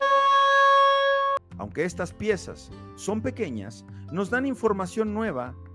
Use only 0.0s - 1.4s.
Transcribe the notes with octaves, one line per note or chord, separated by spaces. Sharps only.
C#5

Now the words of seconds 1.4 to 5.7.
Aunque estas piezas son pequeñas, nos dan información nueva